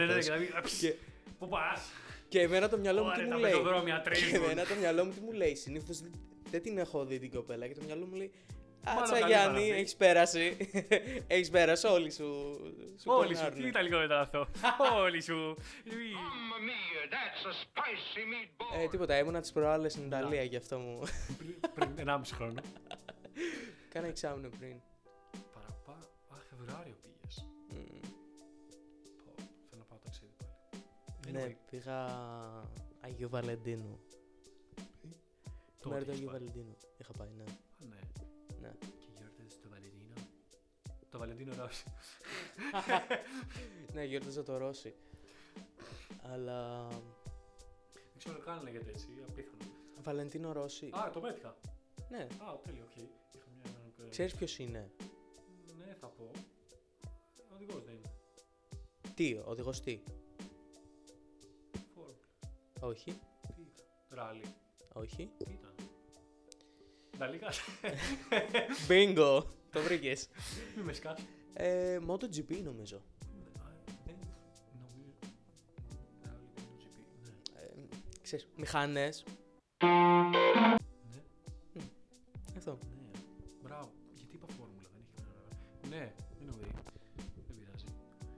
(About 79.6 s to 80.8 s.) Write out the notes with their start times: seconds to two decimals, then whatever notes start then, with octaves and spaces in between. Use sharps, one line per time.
79.83 F3
80.34 A#4 C5
80.55 A3 A#3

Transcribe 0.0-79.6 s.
ναι, ναι, δηλαδή. Και- Πού πας; Και εμένα το μυαλό μου τι Ωραία, μου τα λέει. πεζοδρόμια Και τρίζουν. εμένα το μυαλό μου τι μου λέει. Συνήθως δεν την έχω δει την κοπέλα και το μυαλό μου λέει. Μάλλον Άτσα καλή Γιάννη, παραδείγμα. έχεις πέρασει. έχεις πέρασει, όλοι σου. σου Όλοι σου, κορνάρουνε. τι ιταλικό ήταν αυτό; Όλοι σου. Mamma mia, that's a spicy meatball. Ε, τίποτα, ήμουνα τι προάλλες στην Ιταλία γι' αυτό μου. Πριν 1,5 χρόνο. Κάνα εξάμεινο πριν. Παραπά. Α, Φεβρουάριο πήγες. Μμμ. Θέλω να πάω ταξίδι πάλι. Ναι, Anyway, πήγα Αγίου Βαλεντίνου. Το Τότε μέρος του έχεις Αγίου πάει. Βαλεντίνου. Είχα πάει, ναι. Α, ναι. ναι. Και γιόρταζες το Βαλεντίνο. Το Βαλεντίνο Ρόσι. ναι, γιόρταζα το Ρόσι. Αλλά. Δεν ξέρω καν λέγεται έτσι, απίθανο. Βαλεντίνο Ρόσι. Α, το πέτυχα. Ναι. Α, τέλειο, οκ. Είχα μια. Ξέρεις ποιος είναι; Ναι, θα πω. Οδηγός δεν είναι. Τι, οδηγός τι; Φόρμουλα. Όχι. Τι ήταν; Ράλι. Όχι. Τι ήταν; Νταλίκα. Μπίνγκο. το βρήκες. Μη με σκάς. Ε, MotoGP νομίζω. Α, Δεν νομίζω. Ράλι με το GP. Ναι. Ε, ξέρεις, μηχανές.